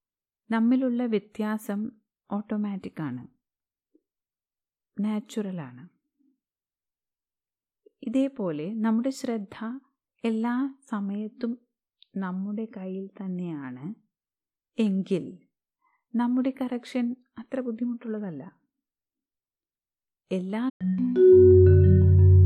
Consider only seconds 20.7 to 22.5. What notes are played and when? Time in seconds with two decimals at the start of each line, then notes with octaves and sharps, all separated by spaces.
20.81 F#3
20.98 B3
21.16 F#4
21.32 F#2
21.50 F#2
21.67 D3
21.84 F#3
22.01 F#2
22.19 F#2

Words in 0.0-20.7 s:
നമ്മിലുള്ള വ്യത്യാസം ഓട്ടോമാറ്റിക്കാണ് നാച്ചുറലാണ് ഇതേപോലെ നമ്മുടെ ശ്രദ്ധ എല്ലാ സമയത്തും നമ്മുടെ കയ്യിൽ തന്നെയാണ്. എങ്കിൽ നമ്മുടെ കറക്ഷൻ അത്ര ബുദ്ധിമുട്ടുള്ളതല്ല. എല്ലാ